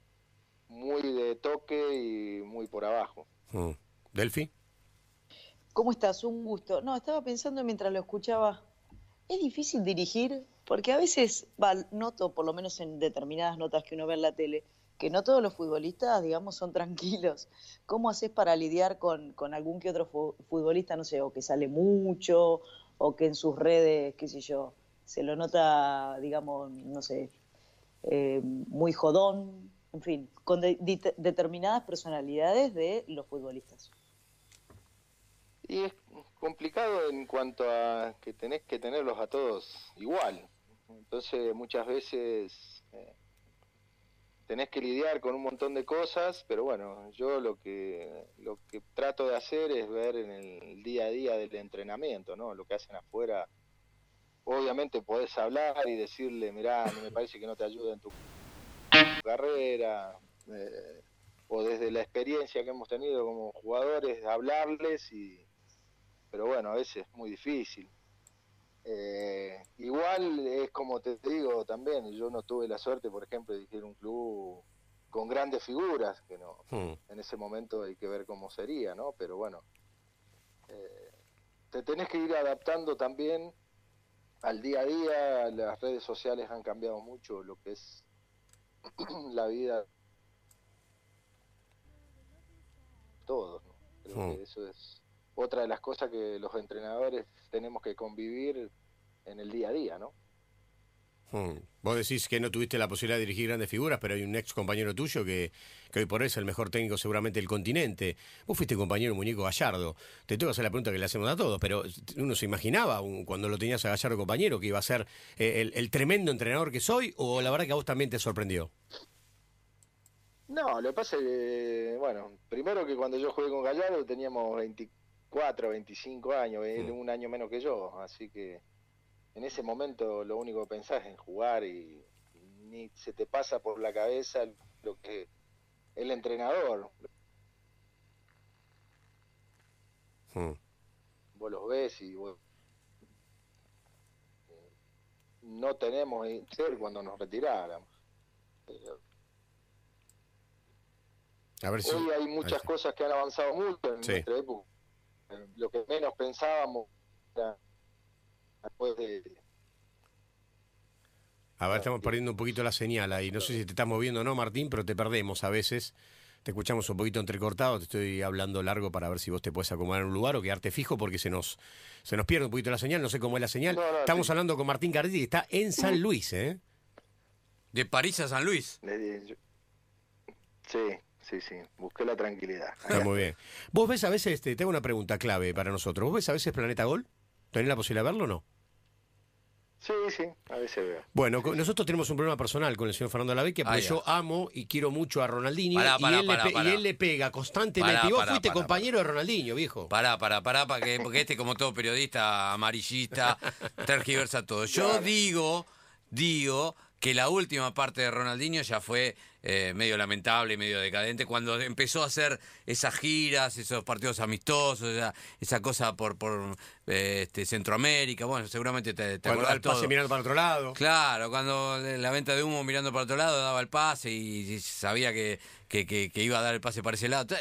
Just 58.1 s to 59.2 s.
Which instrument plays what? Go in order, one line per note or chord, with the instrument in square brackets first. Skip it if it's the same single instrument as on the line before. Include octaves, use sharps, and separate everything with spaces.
[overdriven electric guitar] D#3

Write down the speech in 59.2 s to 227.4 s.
carrera, eh, o desde la experiencia que hemos tenido como jugadores, hablarles y, pero bueno, a veces es muy difícil. Eh, igual es como te digo también, yo no tuve la suerte, por ejemplo, de dirigir un club con grandes figuras, que no, Mm. en ese momento hay que ver cómo sería, ¿no? Pero bueno, eh, te tenés que ir adaptando también al día a día, las redes sociales han cambiado mucho lo que es la vida todos, ¿no? Creo que eso es otra de las cosas que los entrenadores tenemos que convivir en el día a día, ¿no? Mm. Vos decís que no tuviste la posibilidad de dirigir grandes figuras, pero hay un ex compañero tuyo que, que hoy por hoy es el mejor técnico seguramente del continente. Vos fuiste compañero Muñeco Gallardo. Te tengo que hacer la pregunta que le hacemos a todos, pero uno se imaginaba un- cuando lo tenías a Gallardo compañero que iba a ser eh, el, el tremendo entrenador que soy, o la verdad que a vos también te sorprendió. No, lo que pasa es que, bueno, primero que cuando yo jugué con Gallardo teníamos 24, 25 años, él Mm. un año menos que yo, así que en ese momento lo único que pensás es en jugar y ni se te pasa por la cabeza lo que el entrenador, Mm. vos los ves y vos- no tenemos ser cuando nos retiráramos. Pero A ver si. Hoy hay muchas cosas que han avanzado mucho en Sí. nuestra época. Eh, Lo que menos pensábamos era después de... A ver, estamos perdiendo un poquito la señal ahí. No sé si te estás moviendo o no, Martín, pero te perdemos a veces. Te escuchamos un poquito entrecortado, te estoy hablando largo para ver si vos te puedes acomodar en un lugar o quedarte fijo porque se nos, se nos pierde un poquito la señal, no sé cómo es la señal. No, no, Estamos sí. hablando con Martín Cardetti, que está en San Luis, ¿eh? De París a San Luis. Sí, sí, sí. Busqué la tranquilidad. Está muy bien. Vos ves a veces, te, te hago una pregunta clave para nosotros. ¿Vos ves a veces Planeta Gol? ¿Tenés la posibilidad de verlo o no? Sí, sí, a veces veo. Bueno, nosotros tenemos un problema personal con el señor Fernando Lavecchia porque Ah, ya. yo amo y quiero mucho a Ronaldinho Pará, pará, y, él pará, le pe- pará. y él le pega constantemente. Pará, y vos pará, fuiste pará, compañero de Ronaldinho, viejo. Pará, pará, pará, para que, porque este, como todo periodista amarillista, tergiversa todo. Yo Claro. digo, digo que la última parte de Ronaldinho ya fue eh, medio lamentable, medio decadente, cuando empezó a hacer esas giras, esos partidos amistosos, esa, esa cosa por, por eh, este, Centroamérica, bueno, seguramente te, te acordás el pase todo. mirando para otro lado. Claro, cuando la venta de humo mirando para otro lado daba el pase y, y sabía que, que, que- que iba a dar el pase para ese lado.